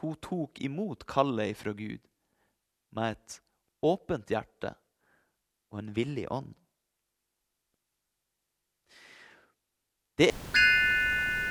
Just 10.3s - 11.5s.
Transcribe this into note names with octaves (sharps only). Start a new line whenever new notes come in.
F#6 G#6 A6 C7 D#7 F7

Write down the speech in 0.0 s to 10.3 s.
hun tok imot kallet fra Gud med et åpent hjerte og en villig ånd. Det